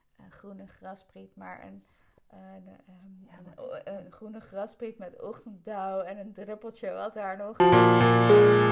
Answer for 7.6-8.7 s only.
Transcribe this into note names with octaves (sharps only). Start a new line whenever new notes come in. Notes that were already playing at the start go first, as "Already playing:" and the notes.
Already playing: F3 F#4
A#2
A#2
G#3 G#4